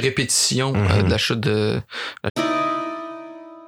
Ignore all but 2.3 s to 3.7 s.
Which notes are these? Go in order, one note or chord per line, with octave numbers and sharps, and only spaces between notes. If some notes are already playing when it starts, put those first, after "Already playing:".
D#4 E4 D5 D#5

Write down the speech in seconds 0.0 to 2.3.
répétition euh, Mhm. de la chute de la